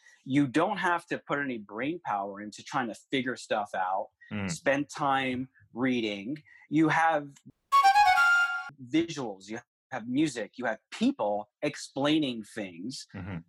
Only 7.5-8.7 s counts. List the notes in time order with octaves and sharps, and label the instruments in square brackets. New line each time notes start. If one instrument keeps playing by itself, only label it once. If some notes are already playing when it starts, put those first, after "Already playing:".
[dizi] C#6
G5
G#5
F#5
F6